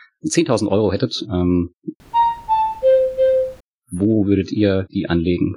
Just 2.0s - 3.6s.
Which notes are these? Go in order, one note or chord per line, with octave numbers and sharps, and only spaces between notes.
A#5
A5
C5
C5